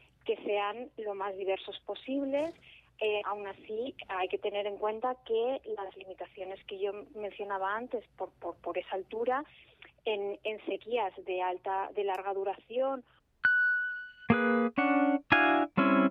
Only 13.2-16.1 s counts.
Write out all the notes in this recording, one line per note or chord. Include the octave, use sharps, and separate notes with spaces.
F#6
A#3 G#4 B4
C#4 D4 F#5
D4 E4 F#4 F5 G#5
G3 C4 C#4 E4